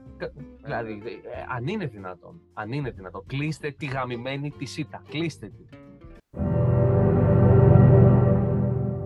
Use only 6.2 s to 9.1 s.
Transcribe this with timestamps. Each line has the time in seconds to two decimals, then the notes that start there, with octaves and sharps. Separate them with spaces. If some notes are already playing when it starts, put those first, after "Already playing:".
6.37 G1 E2 B2 D3 F3 G3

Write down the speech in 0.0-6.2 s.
Κα- Δηλαδή, ε, αν είναι δυνατόν, αν είναι δυνατόν, κλείστε τη γαμημένη τη σίτα. Κλείστε τη.